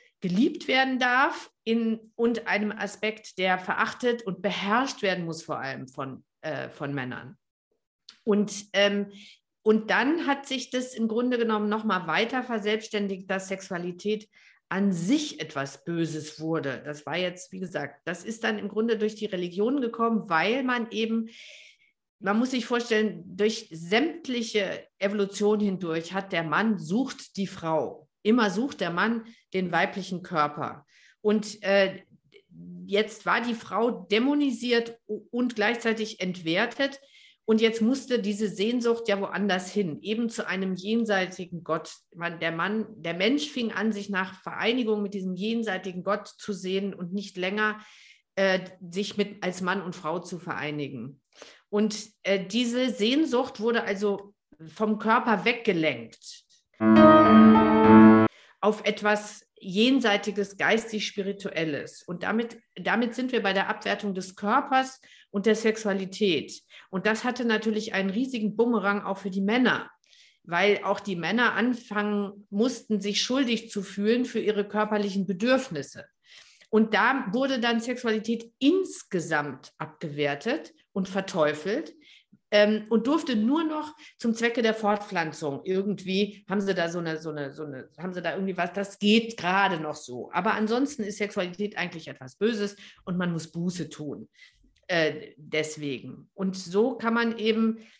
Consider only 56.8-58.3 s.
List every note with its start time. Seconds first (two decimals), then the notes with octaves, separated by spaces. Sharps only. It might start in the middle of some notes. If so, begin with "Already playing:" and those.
Already playing: A2
56.96 D#4
57.25 A3
57.55 A4
57.84 A2